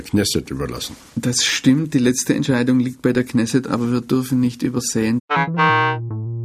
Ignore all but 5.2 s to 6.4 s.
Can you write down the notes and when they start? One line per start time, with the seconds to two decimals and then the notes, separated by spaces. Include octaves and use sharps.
5.30 D3
5.36 C#3 E3
5.47 E3
5.54 F3
5.58 D#3 E3
5.69 A#2
5.81 B2
5.95 A#2
6.10 A2
6.26 A#2